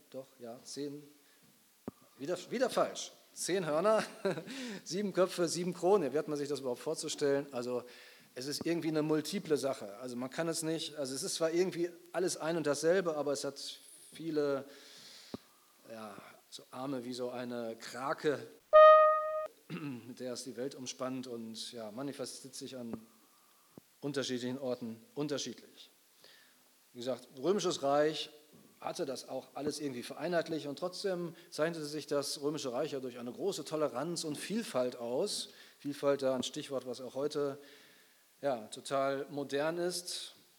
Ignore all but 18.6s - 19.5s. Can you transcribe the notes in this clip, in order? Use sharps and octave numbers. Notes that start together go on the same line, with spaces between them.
D#5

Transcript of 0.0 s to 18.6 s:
doch, ja, zehn, wieder, wieder falsch, zehn Hörner, sieben Köpfe, sieben Kronen, wie hat man sich das überhaupt vorzustellen? Also es ist irgendwie eine multiple Sache, also man kann es nicht, also es ist zwar irgendwie alles ein und dasselbe, aber es hat viele ja, so Arme wie so eine Krake,